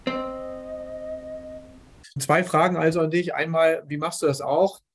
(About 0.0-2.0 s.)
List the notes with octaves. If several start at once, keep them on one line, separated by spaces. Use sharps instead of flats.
C4 D#5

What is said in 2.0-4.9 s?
Zwei Fragen also an dich. Einmal, wie machst du das auch?